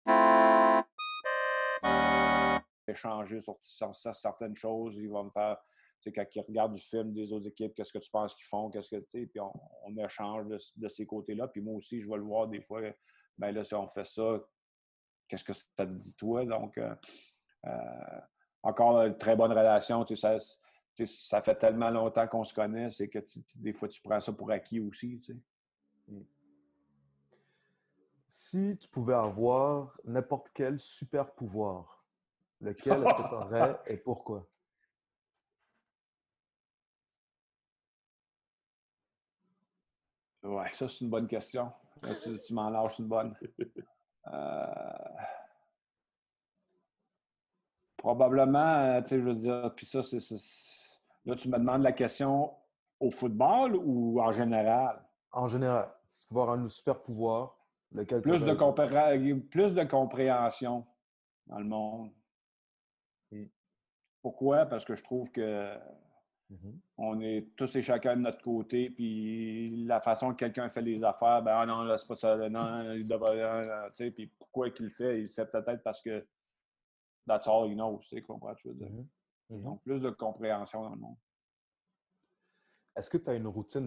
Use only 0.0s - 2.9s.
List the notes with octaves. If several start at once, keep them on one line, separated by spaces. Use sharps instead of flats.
A3 C4 E4 F4
D#6
C5 D5 D#5
D#2 G3 C#4 D#5 F#5 C#6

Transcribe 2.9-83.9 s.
échanger sur, certaines choses. Il va me faire, tu sais, quand il regarde du film des autres équipes, qu'est-ce que tu penses qu'ils font, qu'est-ce que, tu sais, puis on, échange de, ces côtés-là. Puis moi aussi, je vais le voir des fois, ben là, si on fait ça, qu'est-ce que ça te dit, toi? Donc, euh, euh, encore une très bonne relation, tu sais, ça, ça fait tellement longtemps qu'on se connaît, c'est que des fois, tu prends ça pour acquis aussi, tu sais. Mm. Si tu pouvais avoir n'importe quel super pouvoir, lequel est-ce que tu aurais et pourquoi? Ouais, ça, c'est une bonne question. tu, m'en lâches une bonne. Euh, probablement, tu sais, je veux dire, puis ça, c'est. Là, tu me demandes la question au football ou en général? En général. Tu avoir un super pouvoir, lequel plus de, plus de compréhension dans le monde. Pourquoi? Parce que je trouve que mm-hmm. on est tous et chacun de notre côté, puis la façon que quelqu'un fait les affaires, ben ah non, là, c'est pas ça, non, il devrait, tu sais, puis pourquoi qu'il le fait? Il le fait peut-être parce que that's all he knows, tu sais, comprends, tu veux dire. Mm-hmm. Mm-hmm. Donc, plus de compréhension dans le monde. Est-ce que tu as une routine